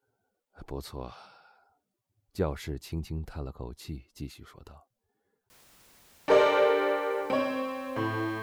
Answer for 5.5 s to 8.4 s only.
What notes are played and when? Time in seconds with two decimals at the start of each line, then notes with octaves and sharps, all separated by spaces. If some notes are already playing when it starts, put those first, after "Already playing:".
6.28 D4 G4 A4 A#4 C5 D5
7.30 C4 C#5
7.96 A2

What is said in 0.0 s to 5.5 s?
：“不错。”教士轻轻叹了口气，继续说道